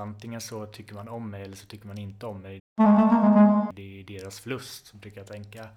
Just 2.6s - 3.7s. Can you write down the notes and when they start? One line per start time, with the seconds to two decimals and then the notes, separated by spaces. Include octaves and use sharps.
2.79 A3
2.86 G#3
2.98 A3
3.11 A#3
3.23 G#3
3.35 G#3